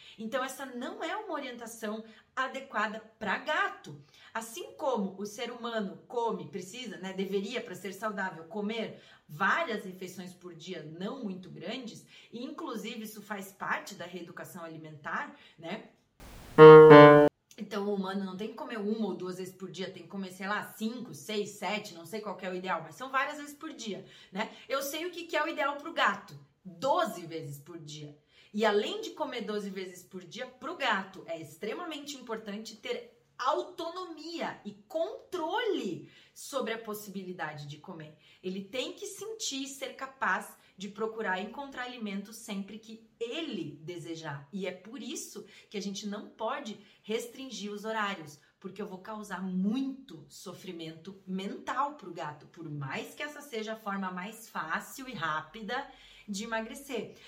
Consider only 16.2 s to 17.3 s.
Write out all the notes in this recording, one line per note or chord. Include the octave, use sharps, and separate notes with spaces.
D#3
D3